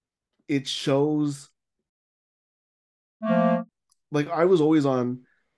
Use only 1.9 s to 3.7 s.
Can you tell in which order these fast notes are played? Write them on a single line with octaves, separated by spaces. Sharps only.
A3 A#3 F3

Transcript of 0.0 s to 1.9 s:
it shows,